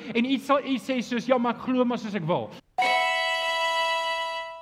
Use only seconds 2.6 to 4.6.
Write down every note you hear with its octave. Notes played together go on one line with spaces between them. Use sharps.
E5 F#5 B5 C#7